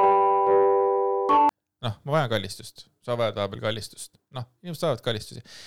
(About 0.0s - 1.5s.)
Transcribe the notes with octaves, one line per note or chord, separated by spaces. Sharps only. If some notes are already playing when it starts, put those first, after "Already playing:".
Already playing: G4 B4 D5 G5 B5
G4 B4 D5
D4 A4 D5 A5 C#6